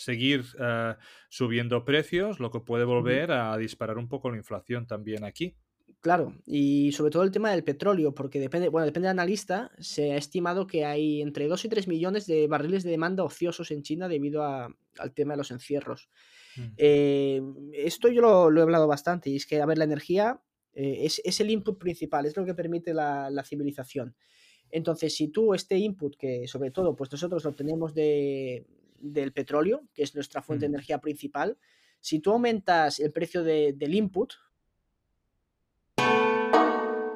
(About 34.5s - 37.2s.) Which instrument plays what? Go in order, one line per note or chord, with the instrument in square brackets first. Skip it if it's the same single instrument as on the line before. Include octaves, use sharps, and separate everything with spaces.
[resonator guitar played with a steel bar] A3 B3 A4
[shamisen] A#3 D#4 F#4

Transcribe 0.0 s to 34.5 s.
seguir subiendo precios, lo que puede volver a disparar un poco la inflación también aquí. Claro, y sobre todo el tema del petróleo, porque depende, bueno, depende del analista, se ha estimado que hay entre 2 y 3 millones de barriles de demanda ociosos en China debido al tema de los encierros. Mm. Eh, esto yo lo, he hablado bastante, y es que, a ver, la energía eh, es, el input principal, es lo que permite la, civilización. Entonces, si tú este input, que sobre todo, pues nosotros lo tenemos de, del petróleo, que es nuestra fuente de energía principal, si tú aumentas el precio del input